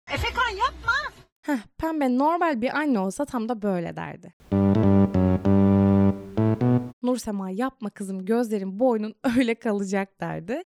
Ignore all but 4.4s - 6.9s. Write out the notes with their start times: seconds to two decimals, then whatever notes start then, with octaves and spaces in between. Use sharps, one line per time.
4.52 G2
4.75 A2
4.83 G2
5.14 F#2
5.45 G2
6.38 A2
6.61 B2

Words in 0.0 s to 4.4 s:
Efekan yapma. Heh, pembe normal bir anne olsa tam da böyle derdi.